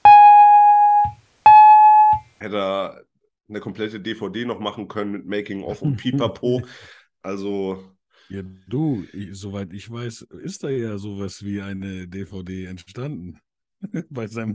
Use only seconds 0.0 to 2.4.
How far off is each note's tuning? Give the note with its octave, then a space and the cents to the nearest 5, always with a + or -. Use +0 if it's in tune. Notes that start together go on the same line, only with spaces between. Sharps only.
G#5 -5
G#5 +45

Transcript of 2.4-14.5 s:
hätte er eine komplette DVD noch machen können mit Making of und Pipapo. Also, Ja, du, ich, soweit ich weiß, ist da ja sowas wie eine DVD entstanden bei seinem